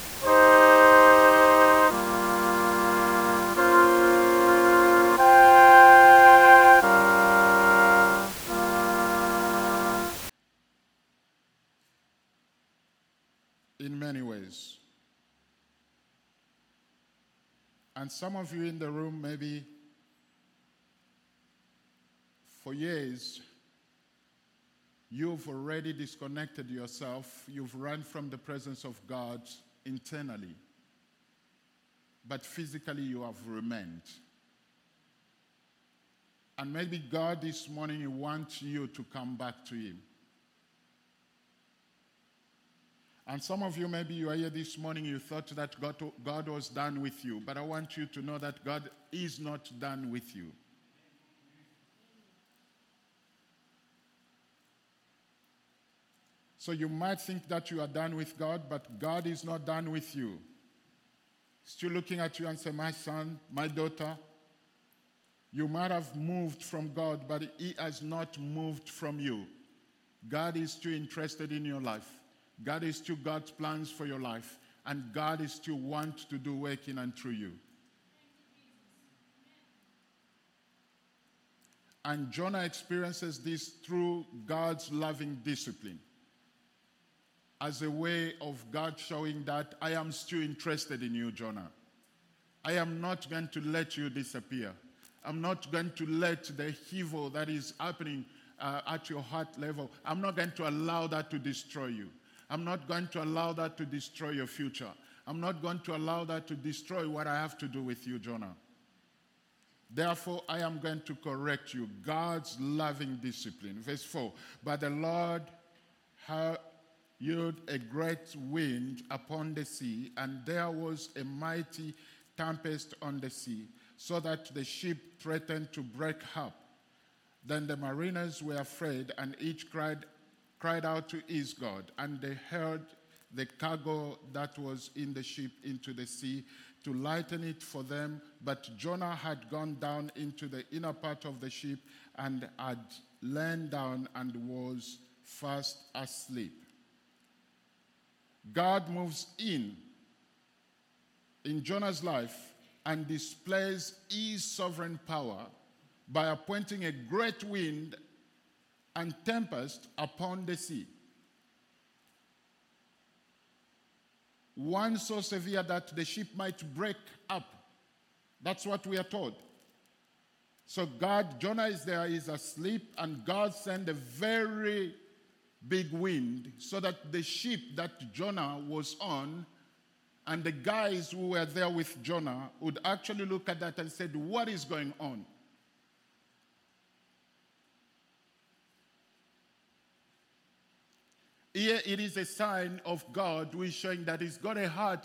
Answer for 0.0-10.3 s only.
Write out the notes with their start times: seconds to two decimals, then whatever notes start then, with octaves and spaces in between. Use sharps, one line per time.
0.24 D#4 G4 C5
1.89 G3 A#3 F4
3.52 A#3 C#4 F4 C5
5.17 F4 C5 G5
6.80 G3 C#4 F4 A#4 F5
8.45 G3 A#3 F4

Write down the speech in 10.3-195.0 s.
In many ways. And some of you in the room maybe for years, you've already disconnected yourself, you've run from the presence of God internally, but physically you have remained. And maybe God this morning wants you to come back to Him. And some of you, maybe you are here this morning, you thought that God, God was done with you. But I want you to know that God is not done with you. So you might think that you are done with God, but God is not done with you. Still looking at you and say, My son, my daughter, you might have moved from God, but He has not moved from you. God is still interested in your life. God is still God's plans for your life. And God is still want to do working and through you. And Jonah experiences this through God's loving discipline as a way of God showing that I am still interested in you, Jonah. I am not going to let you disappear. I'm not going to let the evil that is happening uh, at your heart level, I'm not going to allow that to destroy you. I'm not going to allow that to destroy your future. I'm not going to allow that to destroy what I have to do with you, Jonah. Therefore, I am going to correct you. God's loving discipline. Verse 4 But the Lord hurled a great wind upon the sea, and there was a mighty tempest on the sea, so that the ship threatened to break up. Then the mariners were afraid, and each cried cried out to his God, and they hurled the cargo that was in the ship into the sea to lighten it for them. But Jonah had gone down into the inner part of the ship and had lain down and was fast asleep. God moves in in Jonah's life and displays his sovereign power by appointing a great wind and tempest upon the sea. One so severe that the ship might break up. That's what we are told. So God, Jonah is there, he's asleep, and God sent a very big wind so that the ship that Jonah was on and the guys who were there with Jonah would actually look at that and said, What is going on? Here it is a sign of God who is showing that He's got a heart